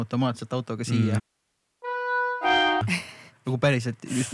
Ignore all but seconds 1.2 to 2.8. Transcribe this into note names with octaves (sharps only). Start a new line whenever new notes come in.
B4
D#4 F#4 F5 G5